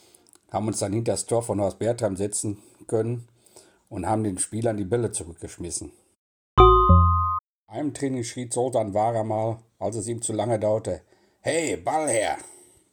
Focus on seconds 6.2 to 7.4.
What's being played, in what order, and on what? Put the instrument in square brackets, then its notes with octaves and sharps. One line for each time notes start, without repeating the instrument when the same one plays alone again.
[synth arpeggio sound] A1 F#4 [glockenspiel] C6 D#6
[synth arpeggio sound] F2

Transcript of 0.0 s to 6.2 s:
haben uns dann hinter das Tor von Horst Bertram setzen können und haben den Spielern die Bälle zurückgeschmissen.